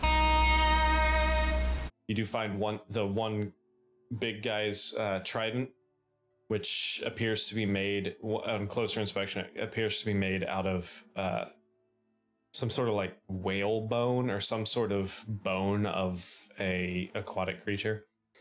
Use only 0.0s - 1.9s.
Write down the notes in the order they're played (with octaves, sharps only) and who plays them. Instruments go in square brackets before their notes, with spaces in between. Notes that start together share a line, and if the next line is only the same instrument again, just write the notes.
[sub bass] B1 [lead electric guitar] D#4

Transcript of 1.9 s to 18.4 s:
you do find one the one big guy's uh, trident which appears to be made on closer inspection appears to be made out of uh, some sort of like whale bone or some sort of bone of a aquatic creature.